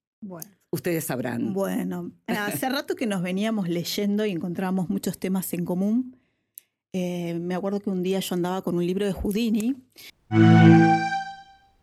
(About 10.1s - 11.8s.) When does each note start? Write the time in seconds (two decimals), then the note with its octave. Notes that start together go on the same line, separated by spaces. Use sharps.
10.30 A2 E3 F#5
10.58 G5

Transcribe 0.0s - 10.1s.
Bueno. Ustedes sabrán. Bueno, hace rato que nos veníamos leyendo y encontrábamos muchos temas en común. Eh, me acuerdo que un día yo andaba con un libro de Houdini,